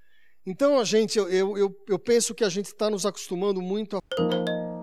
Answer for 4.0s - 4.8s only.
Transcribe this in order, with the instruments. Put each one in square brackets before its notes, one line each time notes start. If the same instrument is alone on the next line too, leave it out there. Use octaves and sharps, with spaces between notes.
[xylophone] C5
[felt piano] F3 A#3 D#4 [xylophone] A#4
[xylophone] C5
D#5